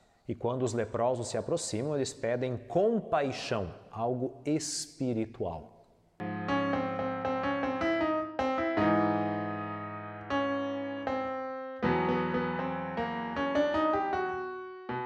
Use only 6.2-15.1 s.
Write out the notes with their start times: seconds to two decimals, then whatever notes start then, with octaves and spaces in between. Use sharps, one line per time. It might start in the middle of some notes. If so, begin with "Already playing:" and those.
Already playing: G#2 F3
6.48 C#4
6.73 C4
6.99 C4
7.25 C4
7.43 C#4
7.63 C4
7.81 E4
8.01 D#4
8.39 C4
8.58 E4
8.77 G#2 E3 D#4
10.30 C#4
11.07 C4
11.83 E2 B2 F#3 B3
12.09 B3
12.34 B3
12.59 C4
12.97 A#3
13.36 C#4
13.55 D4
13.74 D#4
13.93 G4
14.13 F#4
14.89 B2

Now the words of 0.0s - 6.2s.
E quando os leprosos se aproximam, eles pedem compaixão, algo espiritual.